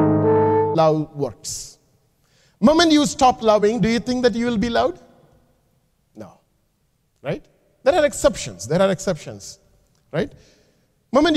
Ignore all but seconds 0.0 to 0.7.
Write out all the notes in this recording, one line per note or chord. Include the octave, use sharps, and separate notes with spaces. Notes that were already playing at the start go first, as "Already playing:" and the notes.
Already playing: G#2 D#3 A3 D#4
A4